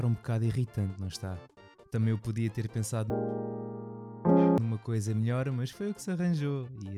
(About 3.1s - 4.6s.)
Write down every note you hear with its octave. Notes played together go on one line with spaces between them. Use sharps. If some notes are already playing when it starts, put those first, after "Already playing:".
Already playing: A#2 G#3 D#4 G4 A#4
F3 G#3 C#4